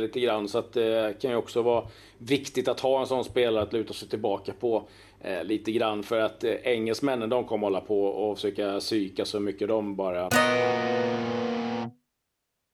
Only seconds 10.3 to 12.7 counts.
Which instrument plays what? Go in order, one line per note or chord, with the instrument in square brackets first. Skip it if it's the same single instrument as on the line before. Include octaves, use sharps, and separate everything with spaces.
[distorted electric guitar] A#2 F#4 [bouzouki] B3 A#4 D#5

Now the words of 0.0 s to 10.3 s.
lite grann. Så att det kan ju också vara viktigt att ha en sån spelare att luta sig tillbaka på eh, lite grann. För att eh, engelsmännen de kommer hålla på och försöka psyka så mycket de bara